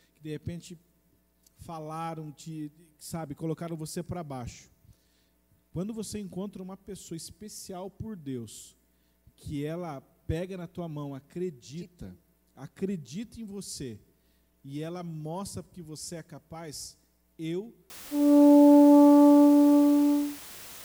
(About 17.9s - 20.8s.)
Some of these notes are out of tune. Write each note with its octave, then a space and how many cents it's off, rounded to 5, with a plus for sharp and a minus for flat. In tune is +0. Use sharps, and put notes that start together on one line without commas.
D4 -25